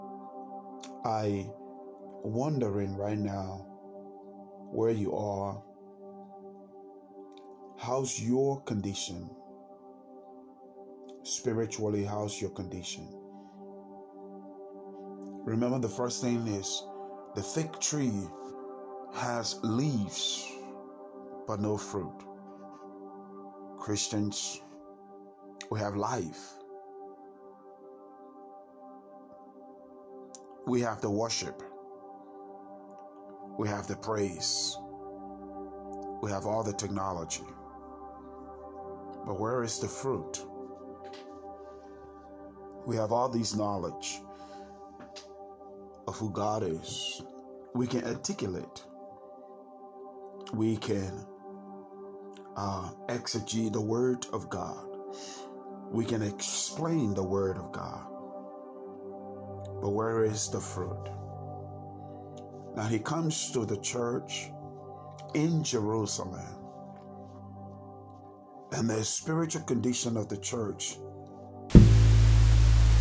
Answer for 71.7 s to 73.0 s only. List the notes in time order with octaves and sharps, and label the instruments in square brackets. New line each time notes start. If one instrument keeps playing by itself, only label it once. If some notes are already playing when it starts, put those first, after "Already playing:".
[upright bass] A1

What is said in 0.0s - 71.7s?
I wondering right now where you are. How's your condition? Spiritually, how's your condition? Remember, the first thing is the fig tree has leaves but no fruit. Christians, we have life. We have the worship. We have the praise. We have all the technology. But where is the fruit? We have all these knowledge of who God is. We can articulate. We can uh, exegete the Word of God. We can explain the Word of God. But where is the fruit? Now he comes to the church in Jerusalem. And the spiritual condition of the church